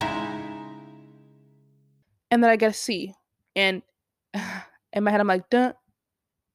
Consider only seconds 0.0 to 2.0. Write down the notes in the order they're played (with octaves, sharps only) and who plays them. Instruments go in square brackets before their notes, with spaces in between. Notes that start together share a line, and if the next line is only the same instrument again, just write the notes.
[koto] C#3 G#3 D#4 E4 E5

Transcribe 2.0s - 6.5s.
And then I get a C. And in my head, I'm like, duh,